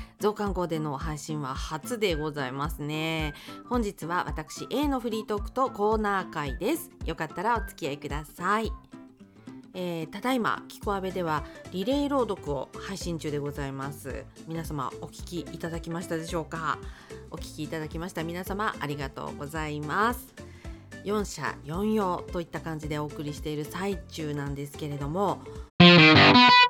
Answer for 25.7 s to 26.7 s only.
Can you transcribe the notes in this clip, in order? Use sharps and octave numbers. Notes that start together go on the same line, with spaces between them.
F3
D#3
G2 B3
B3
B4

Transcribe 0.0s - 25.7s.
増刊号での配信は初でございますね。本日は私 A のフリートークとコーナー会です。よかったらお付き合いくださいえー、ただいまキコアベではリレー朗読を配信中でございます。皆様お聞きいただきましたでしょうか？お聞きいただきました皆様ありがとうございます。4社4用といった感じでお送りしている最中なんですけれども